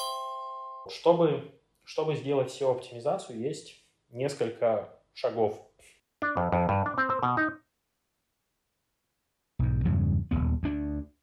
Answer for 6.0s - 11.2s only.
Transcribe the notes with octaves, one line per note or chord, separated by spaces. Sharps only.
D4
F2
F2
G2
D4
C4
C4
B2
D#4
B1 G#2
E2 G2 C#3 F#3
D#1 A#1 D#2 B3
D2 D4